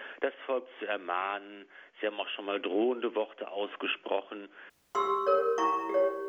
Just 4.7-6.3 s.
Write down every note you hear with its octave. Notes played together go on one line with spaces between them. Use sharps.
G4 C6 E6
A#4 C#5
E4 A#5 C#6
G4 C#5